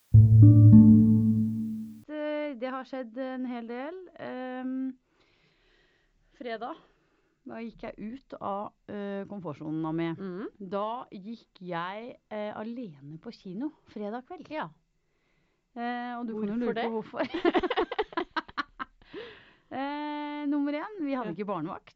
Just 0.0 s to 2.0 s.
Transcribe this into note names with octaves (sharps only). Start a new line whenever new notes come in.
A2
D4
A3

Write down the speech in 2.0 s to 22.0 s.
Eh, Det har skjedd en hel del. Um, fredag Da gikk jeg ut av uh, komfortsona mi. Mm. Da gikk jeg uh, alene på kino fredag kveld. Ja. Uh, og du kan jo lure på hvorfor. eh, nummer én, vi hadde ikke barnevakt.